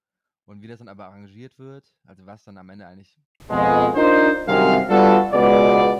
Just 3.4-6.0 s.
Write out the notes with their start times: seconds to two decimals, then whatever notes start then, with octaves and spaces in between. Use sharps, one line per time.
3.51 F2 B2 G#3
3.95 D4 D#4 F4 A#4 C5
4.47 C2 F#2 C3 D#3 G#3 F5
4.89 G3 B3 D4 F4 F#4 A4
5.33 C#2 B2 G#3 B3 D5